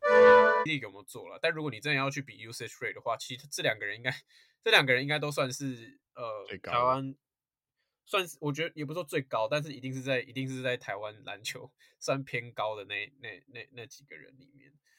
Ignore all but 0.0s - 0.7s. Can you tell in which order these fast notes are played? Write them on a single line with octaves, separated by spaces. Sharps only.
D5 B4 A3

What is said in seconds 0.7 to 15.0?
League 有没有做了，但如果你真的要去比 usage rate 的话，其实这两个人应该 这两个人应该都算是呃台湾。算是我觉得也不说最高，但是一定是在一定是在台湾篮球 算偏高的那那那那几个人里面，